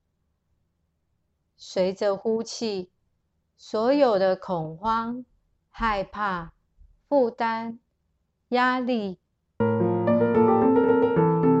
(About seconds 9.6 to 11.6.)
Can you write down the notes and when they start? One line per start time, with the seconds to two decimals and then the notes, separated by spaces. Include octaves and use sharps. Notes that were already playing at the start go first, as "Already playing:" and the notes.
Already playing: A2 A#4
9.80 F3
10.07 A#2 D5
10.21 A#4
10.35 A#2 A4
10.48 G4
10.62 C4 A4
10.76 A#4
10.84 A4
10.88 C4 A#4
11.02 A#4
11.16 E3 A4
11.43 C3 A4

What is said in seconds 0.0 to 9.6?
随着呼气，所有的恐慌、害怕、负担、压力、